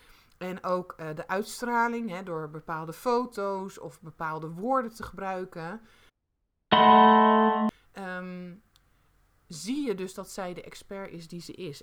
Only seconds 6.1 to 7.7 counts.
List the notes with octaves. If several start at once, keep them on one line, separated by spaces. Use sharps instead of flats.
A3 D#5 F#5 B5 C6